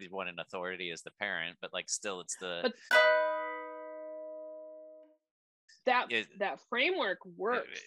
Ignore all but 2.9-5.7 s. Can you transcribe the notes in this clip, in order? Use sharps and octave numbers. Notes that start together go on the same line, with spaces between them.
D#4 B4 F#6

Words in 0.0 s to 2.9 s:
the one in authority as the parent, but like still, it's the But